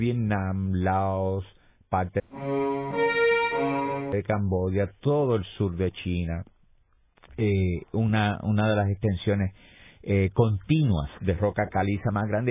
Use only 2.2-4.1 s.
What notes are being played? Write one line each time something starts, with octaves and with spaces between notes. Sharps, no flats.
C#3
A#4
C#3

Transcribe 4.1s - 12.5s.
de Camboya, todo el sur de China. Eh, una, una de las extensiones eh, continuas de roca caliza más grande